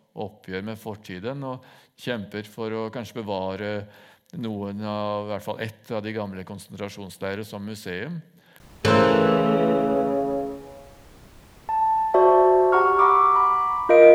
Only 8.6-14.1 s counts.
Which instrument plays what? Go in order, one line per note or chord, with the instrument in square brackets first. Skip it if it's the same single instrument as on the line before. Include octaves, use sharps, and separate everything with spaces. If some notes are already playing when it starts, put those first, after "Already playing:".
[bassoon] C#3 [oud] E3 [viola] A3 [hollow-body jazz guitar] A4 A#4 C5
[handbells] A5
F#4 C5 D5 E5 A5
G4 F#5 A#5 C#6 F6
F#5 A#5 B5 C#6 D6 E6
A#5 B5 D6
F4 A#4 D#5 F5 D7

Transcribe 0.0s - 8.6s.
oppgjør med fortiden, og kjemper for å kanskje bevare noen av, i hvert fall ett av de gamle konsentrasjonsleirer som museum,